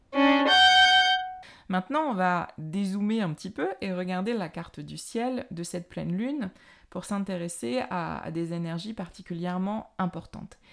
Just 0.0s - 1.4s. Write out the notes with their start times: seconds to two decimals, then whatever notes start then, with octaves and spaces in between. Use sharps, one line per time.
0.14 C#4 D4
0.48 F#5 G6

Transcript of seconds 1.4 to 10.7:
Maintenant on va dézoomer un petit peu et regarder la carte du ciel de cette pleine lune pour s'intéresser à, des énergies particulièrement importantes.